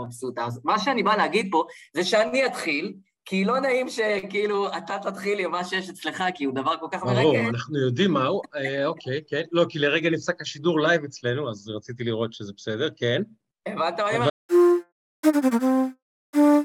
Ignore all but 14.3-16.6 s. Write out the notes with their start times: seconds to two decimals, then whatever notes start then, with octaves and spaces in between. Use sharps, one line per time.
14.51 F4
15.24 D#4
15.34 D4
15.42 C4
15.52 A#3
15.60 C4
16.34 D4